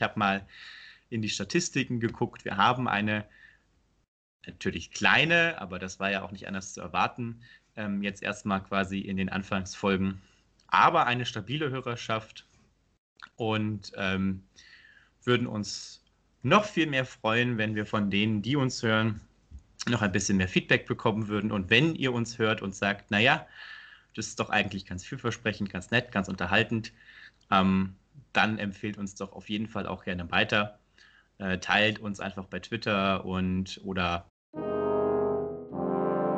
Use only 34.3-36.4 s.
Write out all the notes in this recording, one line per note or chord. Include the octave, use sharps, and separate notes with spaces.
E2 C3 D#3 G#3 D#4
F2 D3 G3